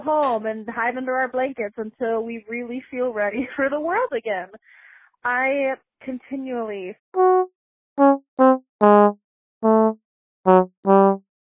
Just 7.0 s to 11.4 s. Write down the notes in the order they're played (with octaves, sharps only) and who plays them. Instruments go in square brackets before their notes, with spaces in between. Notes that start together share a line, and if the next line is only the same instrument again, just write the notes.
[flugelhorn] F#4
C#4
C4
G#3
A3
F#3
G3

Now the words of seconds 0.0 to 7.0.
home and hide under our blankets until we really feel ready for the world again? I continually